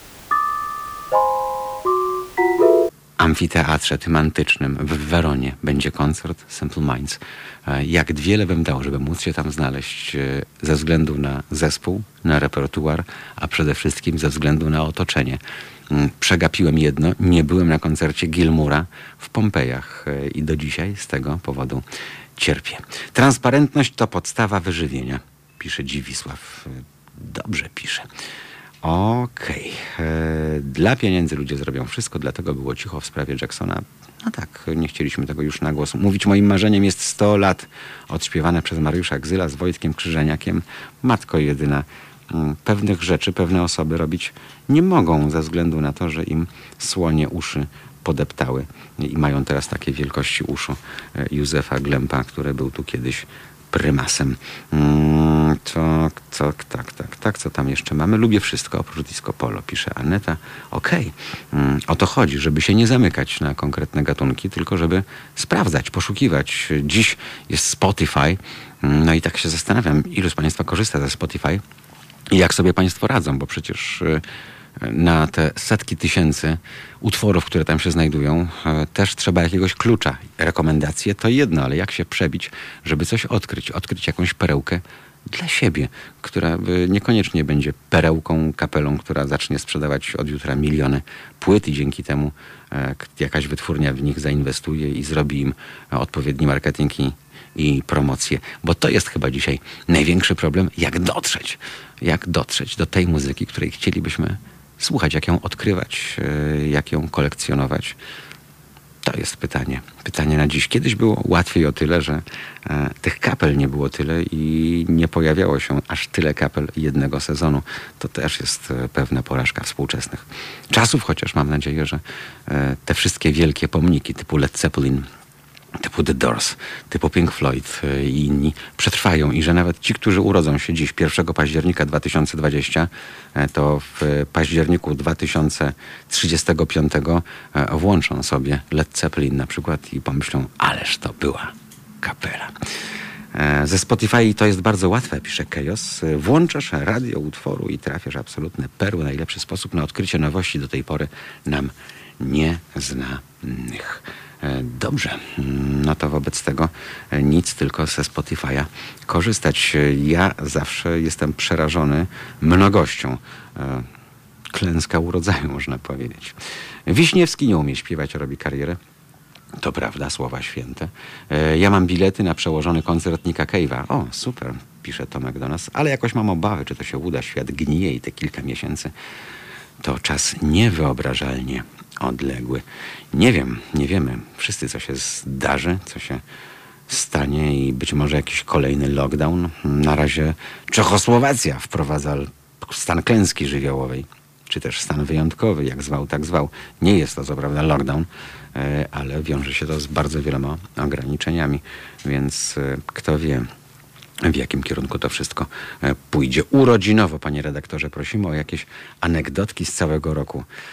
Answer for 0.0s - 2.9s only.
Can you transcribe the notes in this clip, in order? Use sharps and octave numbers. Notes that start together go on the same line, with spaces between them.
D6 D#6 A6
C5 D#5 G#5 B5 C6
F#4 C6 D6
F4 F#4 F#5 A#5 B6
F4 F#4 G#4 A4 B4 E5